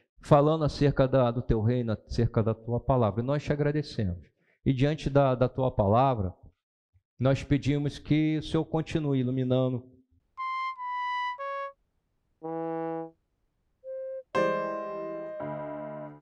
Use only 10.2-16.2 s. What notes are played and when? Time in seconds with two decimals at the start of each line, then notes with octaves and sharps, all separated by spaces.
10.39 C6
10.78 B5
11.39 C#5
12.43 E3
13.84 C5
14.35 E3 G3 G#3 C5 D5 D#5
15.40 D2